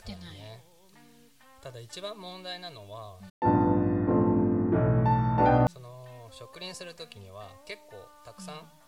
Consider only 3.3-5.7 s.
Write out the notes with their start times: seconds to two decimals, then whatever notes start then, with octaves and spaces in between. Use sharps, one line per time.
3.42 A1 G2 F3 B3 A5
4.07 A1 G2 F3 A3 C4
4.72 B1 A2 E3
5.06 A5
5.38 B1 B2 B3 D4 A5
5.46 G5